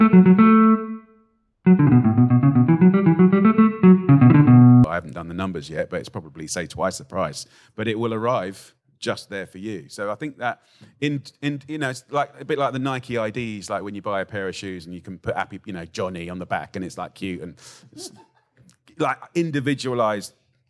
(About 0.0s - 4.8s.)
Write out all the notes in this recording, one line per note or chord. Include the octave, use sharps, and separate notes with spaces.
A3
F#3
F#3
A3
F#3
D3
C#3
B2
A2
B2
B2
C#3
B2
E3
F#3
G3
E3
F#3
G3
A3
A3
F#3
C#3
B2
E3
D3
B2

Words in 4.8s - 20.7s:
I haven't done the numbers yet, but it's probably, say, twice the price. But it will arrive just there for you. So I think that in, in you know, it's like a bit like the Nike IDs, like when you buy a pair of shoes and you can put happy, you know, Johnny on the back and it's like cute and it's like individualized